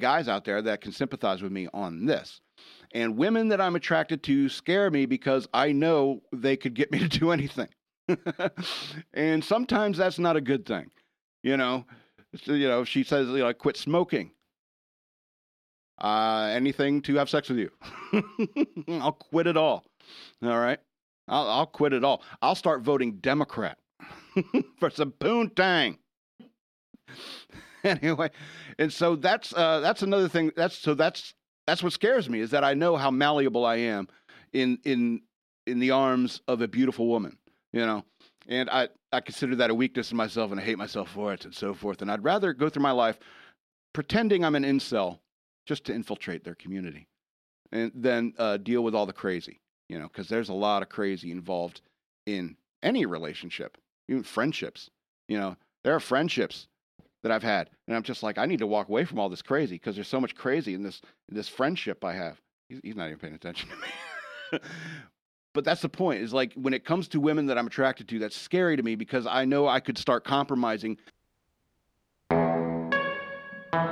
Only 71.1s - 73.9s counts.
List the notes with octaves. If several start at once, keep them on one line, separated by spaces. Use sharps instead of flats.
E2
C#5
E3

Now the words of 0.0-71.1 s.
guys out there that can sympathize with me on this. And women that I'm attracted to scare me because I know they could get me to do anything. and sometimes that's not a good thing. You know, you know, she says, you know, quit smoking. Uh, anything to have sex with you. I'll quit it all. All right. I'll, I'll quit it all. I'll start voting Democrat for some poontang. anyway, and so that's uh, that's another thing. That's so that's that's what scares me is that I know how malleable I am in in in the arms of a beautiful woman. You know, and I I consider that a weakness in myself, and I hate myself for it, and so forth. And I'd rather go through my life pretending I'm an incel just to infiltrate their community, and then uh, deal with all the crazy. You know, because there's a lot of crazy involved in any relationship, even friendships. You know, there are friendships that I've had, and I'm just like, I need to walk away from all this crazy because there's so much crazy in this in this friendship I have. He's, he's not even paying attention to me. but that's the point is like when it comes to women that I'm attracted to, that's scary to me because I know I could start compromising